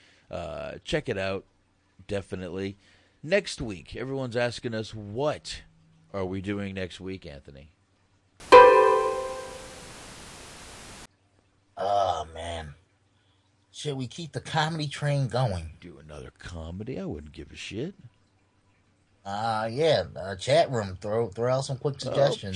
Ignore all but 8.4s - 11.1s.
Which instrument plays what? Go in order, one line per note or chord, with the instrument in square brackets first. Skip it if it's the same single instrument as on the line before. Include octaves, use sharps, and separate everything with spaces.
[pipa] G4 A4 B4 C5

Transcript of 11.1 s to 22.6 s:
Oh man, should we keep the comedy train going? Do another comedy? I wouldn't give a shit. Uh yeah. Uh, chat room. Throw throw out some quick suggestions.